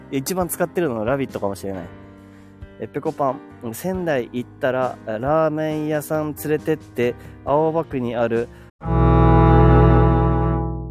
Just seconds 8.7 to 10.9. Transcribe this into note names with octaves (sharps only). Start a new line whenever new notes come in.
B1 E3